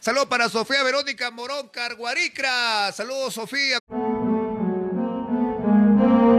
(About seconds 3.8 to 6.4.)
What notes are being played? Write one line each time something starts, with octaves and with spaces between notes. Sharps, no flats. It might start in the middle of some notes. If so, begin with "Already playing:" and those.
A3 B3
G3 A3
F#3 G#3
A#3 C4
A3 B3
G#3 A#3
A#3 C4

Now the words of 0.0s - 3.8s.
Saludos para Sofía Verónica Morón Carguaricra. Saludos, Sofía.